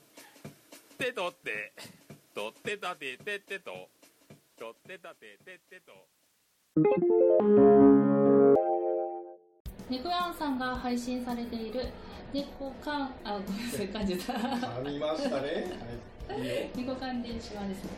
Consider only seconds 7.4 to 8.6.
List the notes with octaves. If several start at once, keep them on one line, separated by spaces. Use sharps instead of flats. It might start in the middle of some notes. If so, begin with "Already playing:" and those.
Already playing: G#3
C#3
C#3
C#4
A#3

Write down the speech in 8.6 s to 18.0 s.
猫やんさんが配信されている猫缶あごめんなさい感じた噛みましたね。はい猫缶電子はですね。